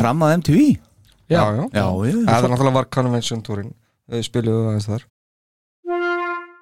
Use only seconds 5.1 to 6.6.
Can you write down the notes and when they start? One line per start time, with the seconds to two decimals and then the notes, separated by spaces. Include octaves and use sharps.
5.86 F4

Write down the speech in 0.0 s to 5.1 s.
Fram að MTV já, já, já. Já, já, það náttúrulega var Convention Tourin við spiluðu aðeins þar.